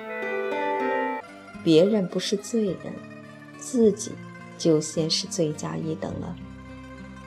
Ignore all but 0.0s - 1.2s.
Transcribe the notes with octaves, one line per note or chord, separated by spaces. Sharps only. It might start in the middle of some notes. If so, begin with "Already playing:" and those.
Already playing: A3
B4
G4
D4
C4 A#4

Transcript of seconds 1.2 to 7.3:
别人不是罪人，自己。就先是罪加一等了。